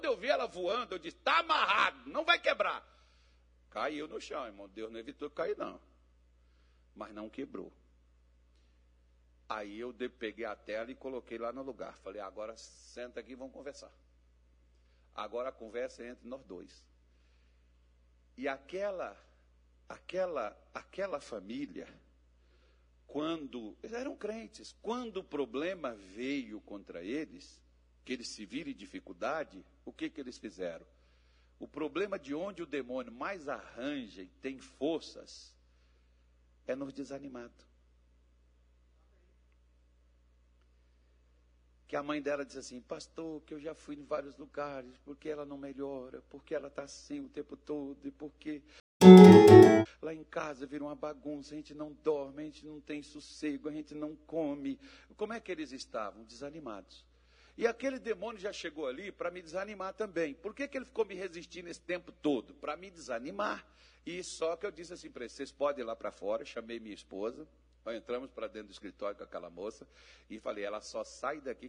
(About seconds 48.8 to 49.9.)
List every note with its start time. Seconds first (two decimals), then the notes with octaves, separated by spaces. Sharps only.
49.01 F#3 A4
49.17 G#4
49.24 A2
49.32 G#4
49.47 A2 F#4
49.62 E4